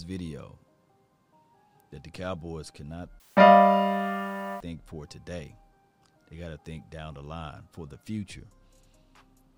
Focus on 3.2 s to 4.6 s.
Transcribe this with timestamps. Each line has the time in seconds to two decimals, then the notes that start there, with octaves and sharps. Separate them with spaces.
3.37 G3 D5 D#5 F5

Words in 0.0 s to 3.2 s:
video, that the Cowboys cannot